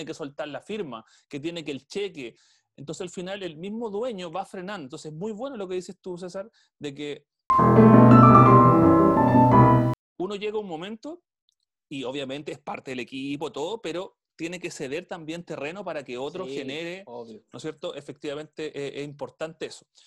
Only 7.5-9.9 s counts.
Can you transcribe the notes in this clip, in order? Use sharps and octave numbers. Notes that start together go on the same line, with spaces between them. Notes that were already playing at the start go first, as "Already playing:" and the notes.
Already playing: C6
E1
A3
B2
B2 E6
D6
C2
D6
G3 C6
E3
F#2
G3
B2 A5
A5
B2
C2 B5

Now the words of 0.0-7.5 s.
que soltar la firma, que tiene que el cheque. Entonces al final el mismo dueño va frenando. Entonces es muy bueno lo que dices tú, César, de que